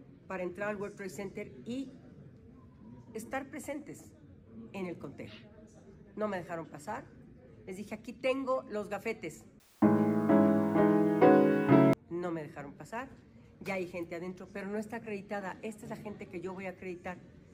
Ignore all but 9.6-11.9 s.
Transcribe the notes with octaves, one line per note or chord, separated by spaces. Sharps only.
A2 E3 G#3 D#4 G#4
G#2 E3 G#3 C#4 E4
E3 G#3 D#4 G#4
D#3 G#3 C#4 F#4 B4
C#3 F#3 A3 E4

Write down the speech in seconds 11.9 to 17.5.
No me dejaron pasar ya hay gente adentro, pero no está acreditada. Esta es la gente que yo voy a acreditar.